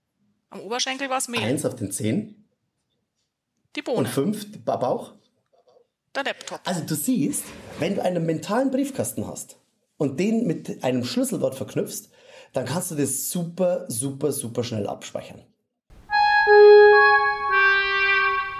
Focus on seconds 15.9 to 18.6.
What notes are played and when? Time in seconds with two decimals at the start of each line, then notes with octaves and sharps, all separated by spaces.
16.12 G#5 A5
16.47 G#4 G#5
16.93 C#6
17.51 G4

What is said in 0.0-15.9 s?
Am Oberschenkel war es Mehl. Eins auf den Zehen. Die Bohne. Und fünf Bauch? Der Laptop. Also du siehst, wenn du einen mentalen Briefkasten hast und den mit einem Schlüsselwort verknüpfst, dann kannst du das super, super, super schnell abspeichern.